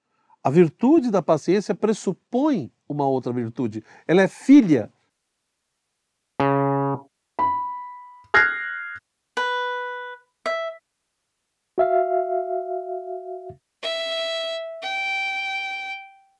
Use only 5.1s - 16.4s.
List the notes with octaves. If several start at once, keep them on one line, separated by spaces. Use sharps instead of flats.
C#3
B5
F6 F#6 G#6 A#6 C7
B4
E5
F#4 E5 F5
E5
G5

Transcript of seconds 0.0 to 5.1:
a virtude da paciência pressupõe uma outra virtude. Ela é filha